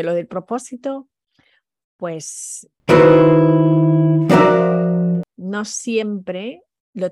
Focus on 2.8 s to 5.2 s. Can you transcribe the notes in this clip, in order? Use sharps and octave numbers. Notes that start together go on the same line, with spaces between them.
D#3 E4 F#4 B4 C5
F3 D4 F#4 A#4 E5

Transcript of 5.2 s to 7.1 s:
no siempre lo